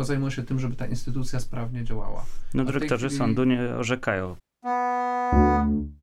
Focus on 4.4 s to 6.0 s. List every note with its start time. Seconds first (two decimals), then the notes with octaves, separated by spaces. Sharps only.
4.64 B3
5.32 D2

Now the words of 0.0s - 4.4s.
zajmują się tym, żeby ta instytucja sprawnie działała. No dyrektorzy chwili... sądu nie orzekają,